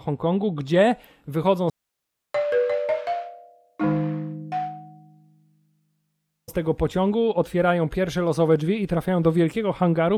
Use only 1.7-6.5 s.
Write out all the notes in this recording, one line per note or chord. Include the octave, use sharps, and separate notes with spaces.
D5
B4
D5
D#5
F5
D#3 G#3 D#4
F#5